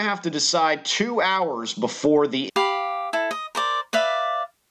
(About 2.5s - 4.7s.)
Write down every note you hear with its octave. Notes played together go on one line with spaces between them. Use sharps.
G4 F5 B5
E4 A4
D#5
A#4 C5 D5
B4 D5 E5 F5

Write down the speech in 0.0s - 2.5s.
to have to decide two hours before the